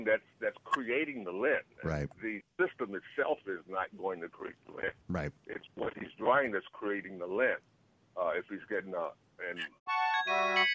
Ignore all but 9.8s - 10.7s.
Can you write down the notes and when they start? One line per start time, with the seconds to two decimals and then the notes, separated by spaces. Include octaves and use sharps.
9.88 F#5 A5 C#6
10.14 G#6
10.27 G3 F#4 E5 D#7
10.56 B6 C#7 F#7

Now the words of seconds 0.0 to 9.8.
That's that's creating the lint. Right. The system itself is not going to create the lint. Right. It's what he's drying that's creating the lint. Uh, if he's getting a and